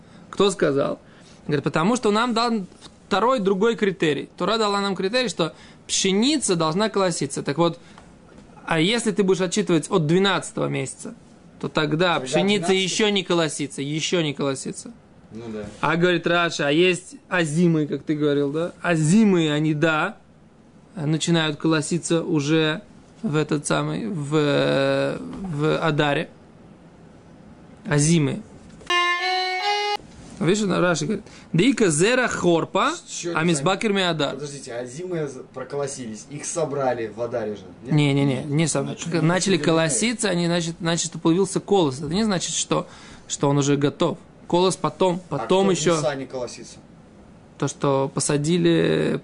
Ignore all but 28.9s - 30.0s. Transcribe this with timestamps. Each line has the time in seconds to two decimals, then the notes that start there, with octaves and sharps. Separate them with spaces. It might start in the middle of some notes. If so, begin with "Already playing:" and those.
Already playing: F4
29.20 F#4
29.62 G#4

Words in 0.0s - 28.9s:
Кто сказал? Говорит, потому что нам дал второй другой критерий. Тура дала нам критерий, что пшеница должна колоситься. Так вот, а если ты будешь отчитывать от 12 месяца, то тогда, Тогда пшеница 12? еще не колосится, еще не колосится. Ну да. А говорит Раша, а есть азимы, как ты говорил, да? Азимы, они, да, начинают колоситься уже в этот самый, в, э, в Адаре. Азимы.